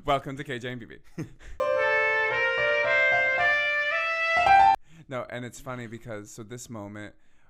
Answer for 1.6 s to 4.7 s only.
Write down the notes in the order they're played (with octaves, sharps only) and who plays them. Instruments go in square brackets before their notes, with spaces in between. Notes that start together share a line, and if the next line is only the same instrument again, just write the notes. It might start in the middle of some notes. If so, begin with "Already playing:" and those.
Already playing: [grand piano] C5 D5
[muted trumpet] A4
[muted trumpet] A#4 [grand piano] C5
[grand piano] D5
[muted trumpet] C5 [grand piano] E5
[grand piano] F5
[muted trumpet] D5 [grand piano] F5
[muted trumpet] E5
[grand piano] F5
G5
A5